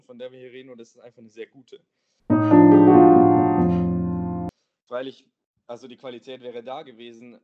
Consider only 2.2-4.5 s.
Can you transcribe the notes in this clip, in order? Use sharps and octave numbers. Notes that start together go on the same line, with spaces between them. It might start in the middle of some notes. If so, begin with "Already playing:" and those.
A2 D#4
F3 D4
G#3 G4
F#4
A2 F4
A2
A2
F2